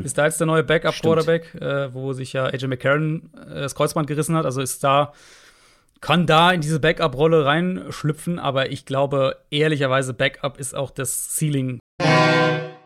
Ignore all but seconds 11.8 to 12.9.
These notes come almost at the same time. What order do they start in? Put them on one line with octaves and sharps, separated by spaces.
F3 D#3 B2